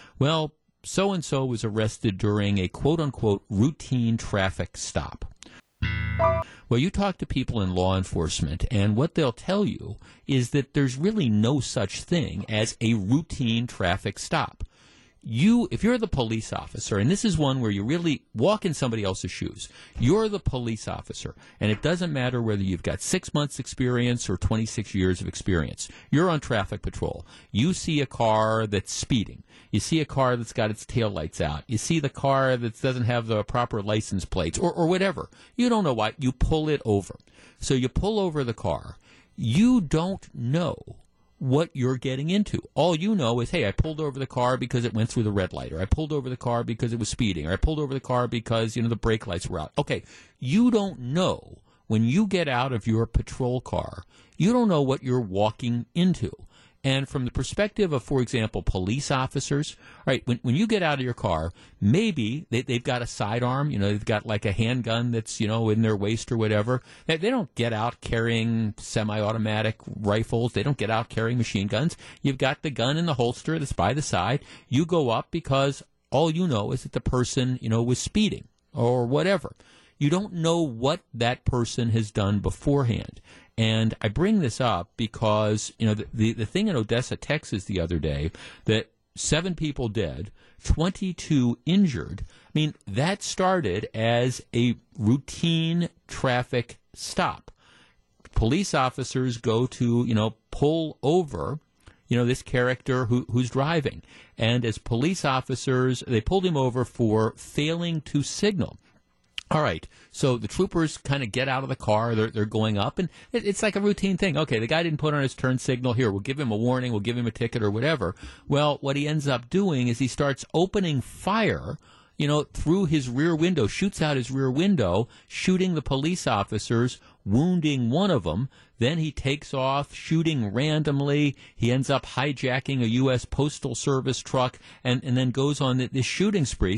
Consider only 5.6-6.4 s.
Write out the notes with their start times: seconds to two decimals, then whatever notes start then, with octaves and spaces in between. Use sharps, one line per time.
5.82 E2 A2
6.19 E5 B5 D6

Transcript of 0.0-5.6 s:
well, so and so was arrested during a quote unquote routine traffic stop.